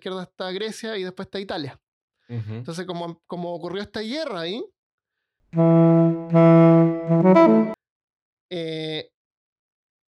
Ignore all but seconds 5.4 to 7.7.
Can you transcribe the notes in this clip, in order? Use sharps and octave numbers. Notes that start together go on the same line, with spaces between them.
E3
E3
E3
F#3
E4
A3